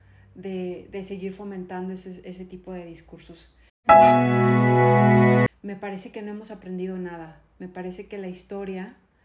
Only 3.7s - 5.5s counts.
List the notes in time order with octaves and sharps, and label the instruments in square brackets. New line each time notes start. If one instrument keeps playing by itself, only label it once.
[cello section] B2 G#3 B3 F#4 B4 [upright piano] E5 G#5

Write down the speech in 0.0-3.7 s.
de, de seguir fomentando ese, ese tipo de discursos.